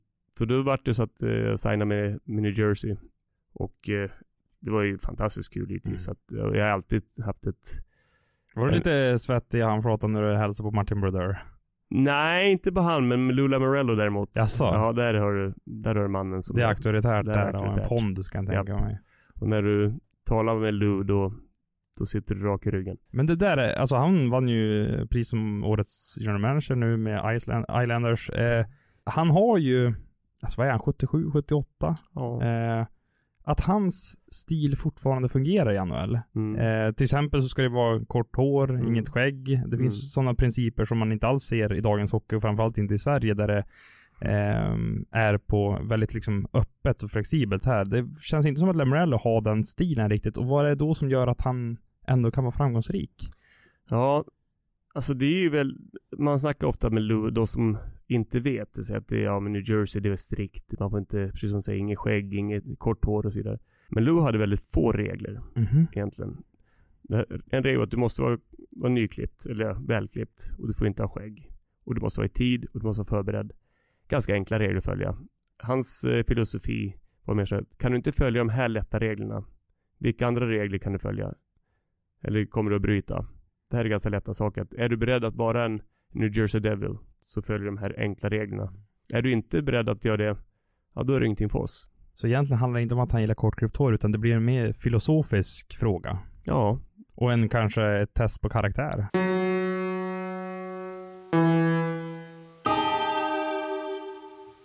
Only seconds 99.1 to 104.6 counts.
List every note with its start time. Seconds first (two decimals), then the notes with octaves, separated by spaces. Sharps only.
99.14 F#3
101.33 E3
102.66 D#4 G4 G#4 A5 D#6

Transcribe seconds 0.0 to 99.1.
så då vart det så att eh, jag signade med, med New Jersey. Och eh, det var ju fantastiskt kul givetvis. Mm. Så att, jag har alltid haft ett Var du lite svettig i handflatan när du hälsade på Martin Brodeur? Nej, inte på han, men Lula Morello däremot. Jaså? Ja, där har du, där har du mannen som... Det är auktoritärt Det är där och en pondus kan jag tänka mig. Och när du talar med Lou, då, då sitter du rak i ryggen. Men det där är, alltså han vann ju pris som årets general manager nu med Island, Islanders. Eh, han har ju, alltså vad är han, 77, 78? Ja. Eh, att hans stil fortfarande fungerar i NHL. Mm. Eh, till exempel så ska det vara kort hår, Mm. inget skägg. Det Mm. finns sådana principer som man inte alls ser i dagens hockey och framförallt inte i Sverige där det ehm, är på väldigt liksom öppet och flexibelt här. Det känns inte som att Lemorello har den stilen riktigt. Och vad är det då som gör att han ändå kan vara framgångsrik? Ja, alltså det är ju väl, man snackar ofta med Lou, de som inte vet, säger att det ja men New Jersey, det är strikt, man får inte, precis som du säger, inget skägg, inget kort hår och så vidare. Men Lou hade väldigt få regler Mhm. egentligen. Det- En regel var att du måste vara, vara nyklippt, eller välklippt, och du får inte ha skägg. Och du måste vara i tid, och du måste vara förberedd. Ganska enkla regler att följa. Hans eh, filosofi var mer så här, kan du inte följa de här lätta reglerna, vilka andra regler kan du följa? Eller kommer du att bryta? Det här är ganska lätta saker. Är du beredd att vara en New Jersey Devil, så följer de här enkla reglerna. Är du inte beredd att göra det, ja då är det ingenting för oss. Så egentligen handlar det inte om att han gillar kortklippt hår utan det blir en mer filosofisk fråga. Ja, Och en kanske ett test på karaktär.